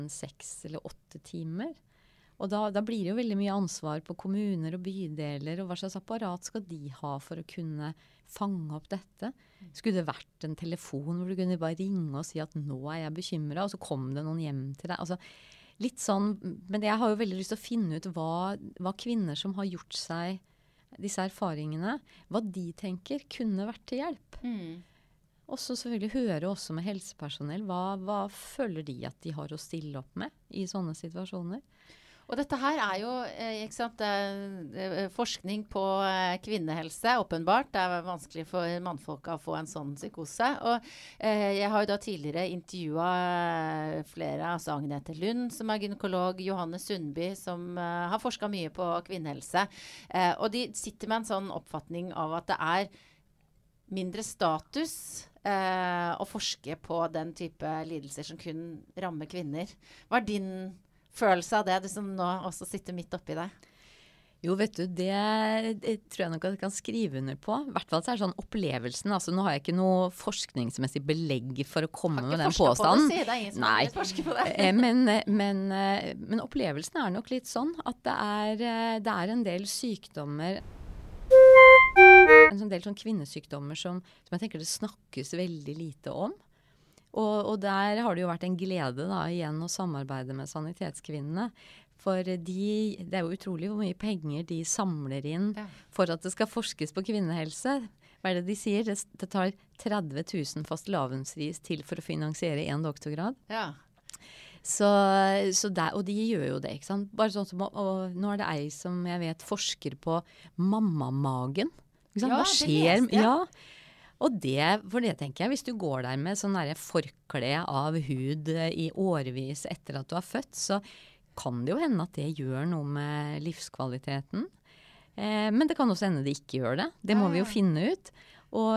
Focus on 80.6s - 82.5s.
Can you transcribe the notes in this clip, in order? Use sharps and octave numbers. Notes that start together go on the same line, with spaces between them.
C5
C6
F#4 G5
D#4 A#4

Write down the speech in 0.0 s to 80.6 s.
en seks eller åtte timer? Og da, da, blir det jo veldig mye ansvar på kommuner og bydeler, og hva slags apparat skal de ha for å kunne fange opp dette? Skulle det vært en telefon hvor du kunne bare ringe og si at nå er jeg bekymra, og så kom det noen hjem til deg? Altså, litt sånn, Men jeg har jo veldig lyst til å finne ut hva, hva kvinner som har gjort seg disse erfaringene, hva de tenker kunne vært til hjelp. Mm. Og så selvfølgelig høre også med helsepersonell. Hva, hva føler de at de har å stille opp med i sånne situasjoner? Og dette her er jo eh, sant, forskning på eh, kvinnehelse, åpenbart. Det er vanskelig for mannfolka å få en sånn psykose. Og eh, jeg har jo da tidligere intervjua flere, altså Agnete Lund, som er gynekolog, Johanne Sundby, som har forska mye på kvinnehelse. og de sitter med en sånn oppfatning av at det er mindre status eh, å forske på den type lidelser som kun rammer kvinner. Hva er din følelse av det, du som nå også sitter midt oppi det? Jo, vet du, det, det, tror jeg nok at jeg kan skrive under på. I hvert fall så er det sånn opplevelsen. altså Nå har jeg ikke noe forskningsmessig belegg for å komme med den påstanden. På det, det er ingen som Nei. forsker på det. Eh, men, men, eh, men, opplevelsen er nok litt sånn at det er, eh, det er en del sykdommer,